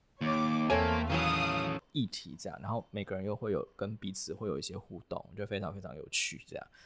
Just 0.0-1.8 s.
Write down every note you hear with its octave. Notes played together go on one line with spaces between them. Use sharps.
D#2 C#5 D6
E2 A3 A#3 C4 A4 C#5 G#5
D#3 E3 F#3 C#4 A4 F5 D#6